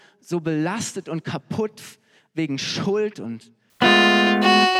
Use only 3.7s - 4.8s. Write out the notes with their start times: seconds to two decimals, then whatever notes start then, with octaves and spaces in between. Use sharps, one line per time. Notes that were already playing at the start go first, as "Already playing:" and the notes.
3.82 G#3 A3 B3 F4
4.42 F#4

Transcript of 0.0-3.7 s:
so belastet und kaputt wegen Schuld und